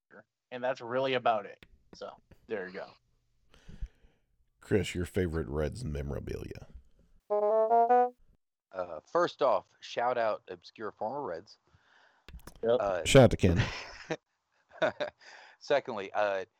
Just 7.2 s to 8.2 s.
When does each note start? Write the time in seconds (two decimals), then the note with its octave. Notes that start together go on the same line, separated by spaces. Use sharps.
7.31 G#3
7.41 G#3
7.51 A3
7.70 A#3
7.89 B3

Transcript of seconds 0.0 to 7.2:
and that's really about it. So there you go. Chris, your favorite Reds memorabilia?